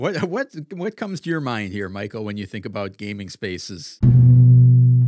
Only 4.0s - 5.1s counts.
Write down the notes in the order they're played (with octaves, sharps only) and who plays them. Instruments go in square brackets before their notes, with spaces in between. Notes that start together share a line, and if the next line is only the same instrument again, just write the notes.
[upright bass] B2 F3